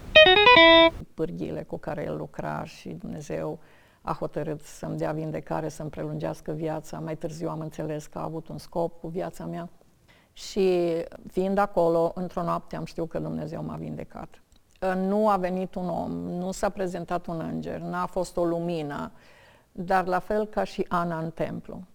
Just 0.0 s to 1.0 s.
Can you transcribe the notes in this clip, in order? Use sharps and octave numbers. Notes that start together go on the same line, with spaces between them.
D#5
F#4
G#4
B4
E4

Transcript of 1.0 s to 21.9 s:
pârghile cu care el lucra și Dumnezeu a hotărât să-mi dea vindecare, să-mi prelungească viața. Mai târziu am înțeles că a avut un scop cu viața mea. Și fiind acolo, într-o noapte am știut că Dumnezeu m-a vindecat. Nu a venit un om, nu s-a prezentat un înger, n-a fost o lumină, dar la fel ca și Ana în templu.